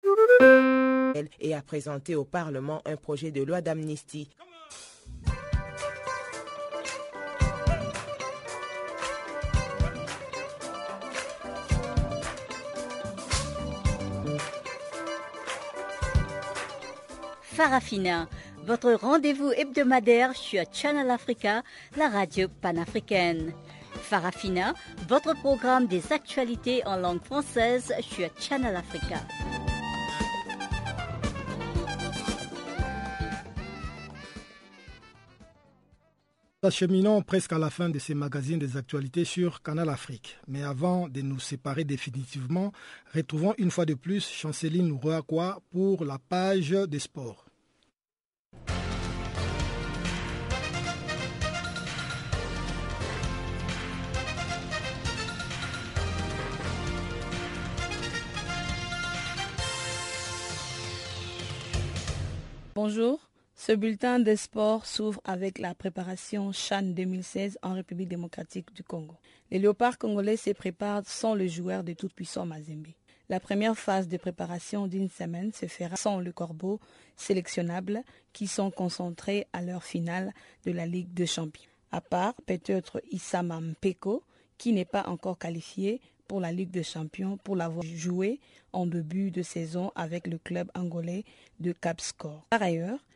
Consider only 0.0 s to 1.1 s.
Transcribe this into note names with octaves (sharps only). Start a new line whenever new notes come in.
G4
A4
B4
C4 C5